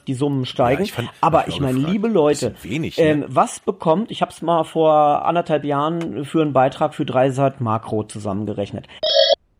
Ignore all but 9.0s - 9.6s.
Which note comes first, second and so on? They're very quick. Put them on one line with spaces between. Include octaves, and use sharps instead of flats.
D#5 E5 C#5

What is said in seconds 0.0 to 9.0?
die Summen steigen. Ja, ich fand, aber ich meine, liebe Leute, wenig, ne? ähm, was bekommt, ich habe es mal vor anderthalb Jahren für einen Beitrag für Dreisat Makro zusammengerechnet.